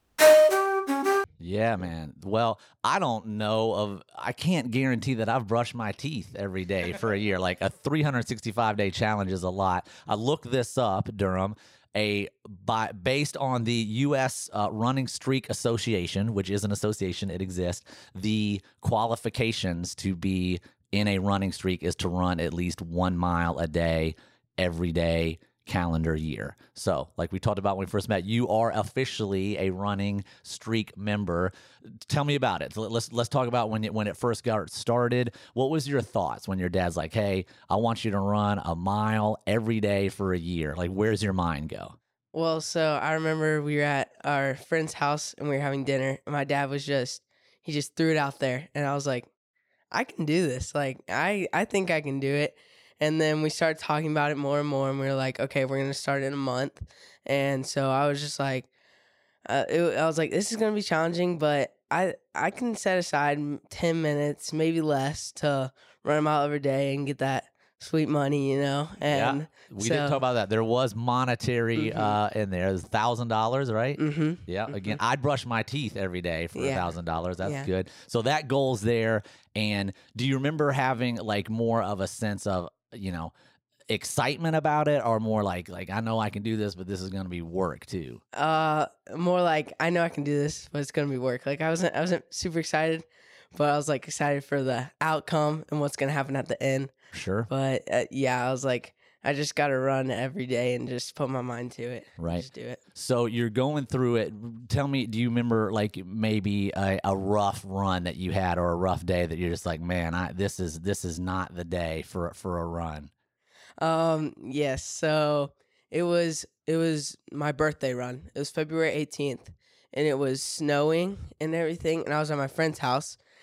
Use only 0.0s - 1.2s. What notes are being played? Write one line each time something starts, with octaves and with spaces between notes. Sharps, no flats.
D#5
G4
C#4
G4